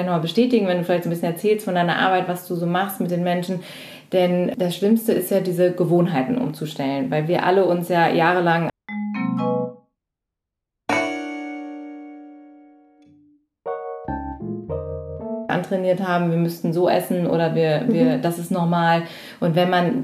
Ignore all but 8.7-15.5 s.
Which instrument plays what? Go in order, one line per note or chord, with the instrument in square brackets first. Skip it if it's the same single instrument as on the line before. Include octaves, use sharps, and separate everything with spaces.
[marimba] G#3
C3 F#3 A#3 C4
B4 D#5 G#5 C#6 E6
[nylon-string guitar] D4 [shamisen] E4 F#4 [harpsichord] A#4 C#5 F#5
[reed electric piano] A#4 C#5 D#5 F#5 C#6
C#2 C#4 D#4 G5 A5
A#2 E3 G#3 A3 F4
E2 D3 A#4 C5 D5 D#5
A3 A#3 A4 E5